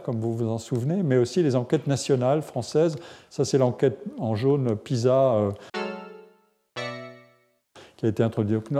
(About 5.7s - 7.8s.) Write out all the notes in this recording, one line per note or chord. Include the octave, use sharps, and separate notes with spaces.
F#3 G#3 A4 E6 F6
B2 D5 E5 A#6 C#7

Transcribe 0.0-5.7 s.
comme vous vous en souvenez, mais aussi les enquêtes nationales françaises. Ça, c'est l'enquête en jaune PISA